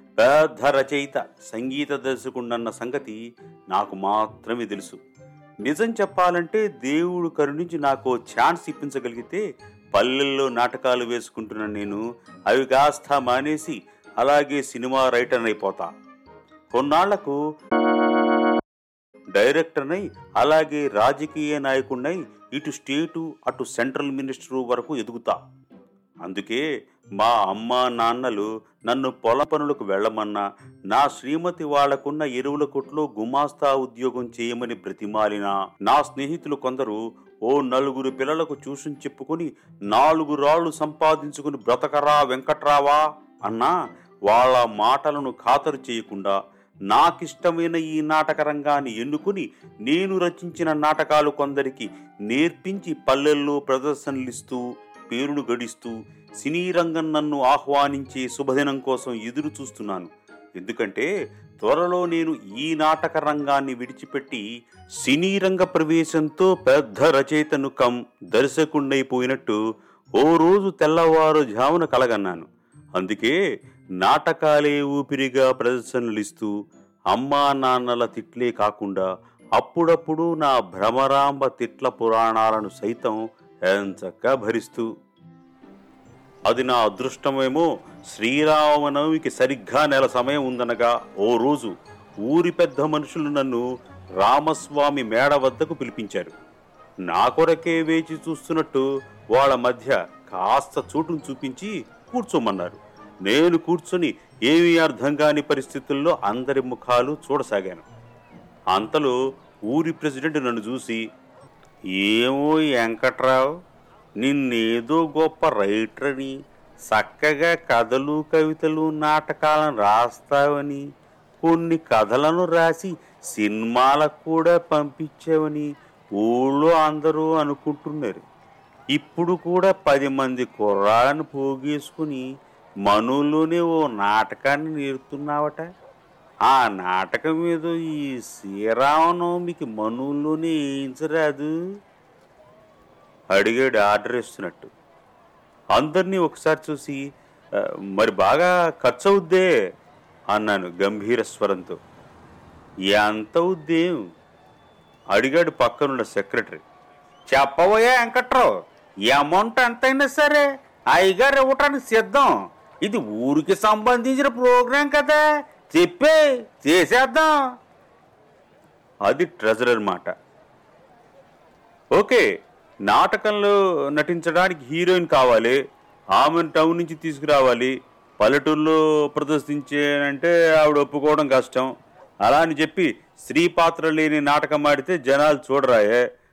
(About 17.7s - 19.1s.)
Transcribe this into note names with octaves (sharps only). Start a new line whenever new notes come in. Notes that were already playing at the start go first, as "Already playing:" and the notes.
A#3 D#4 F4 C#5 F#5